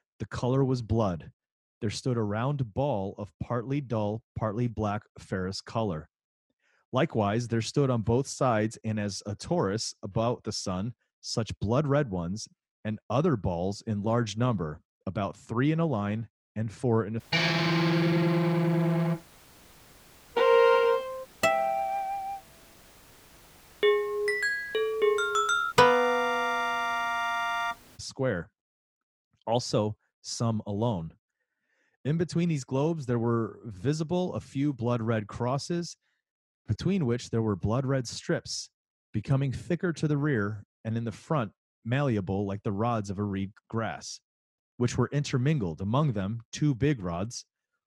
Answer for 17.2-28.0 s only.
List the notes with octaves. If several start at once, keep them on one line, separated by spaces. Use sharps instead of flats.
E3 F3
A#4 C5
E5 G5
G#4
B6
G#6
A4
G#4
F6
E6
F6
B3 F5 A#5 D6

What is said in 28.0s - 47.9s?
square. Also, some alone. In between these globes, there were visible a few blood red crosses, between which there were blood red strips, becoming thicker to the rear and in the front malleable like the rods of a reed grass, which were intermingled among them two big rods,